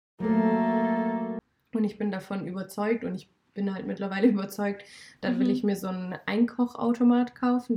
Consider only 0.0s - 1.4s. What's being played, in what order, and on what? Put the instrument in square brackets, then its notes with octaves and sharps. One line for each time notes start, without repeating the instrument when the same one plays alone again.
[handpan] F#3 A3 [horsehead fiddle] A#3 A4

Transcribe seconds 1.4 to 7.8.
und ich bin davon überzeugt und ich bin halt mittlerweile überzeugt, dann will Mhm. ich mir so einen Einkochautomat kaufen.